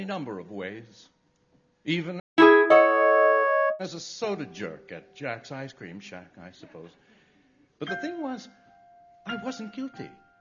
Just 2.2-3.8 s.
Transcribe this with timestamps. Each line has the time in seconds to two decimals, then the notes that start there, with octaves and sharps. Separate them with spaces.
2.38 E4 F#4 G#4
2.70 A4 C#5 D#5 F#5